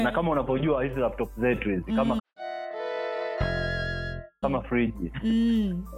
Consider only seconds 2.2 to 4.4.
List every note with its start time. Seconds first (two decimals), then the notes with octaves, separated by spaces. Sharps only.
2.38 F4 D#5 E5 F#5
2.73 A4 B4
3.40 F1 F6 G#6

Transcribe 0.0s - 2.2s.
na kama unavyojua hizi laptop zetu hizi kama Mm.